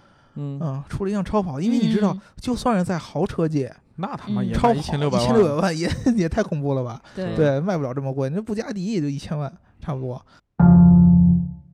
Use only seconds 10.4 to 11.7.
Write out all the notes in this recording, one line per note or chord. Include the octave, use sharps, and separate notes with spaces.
F1 D2 C#3 F3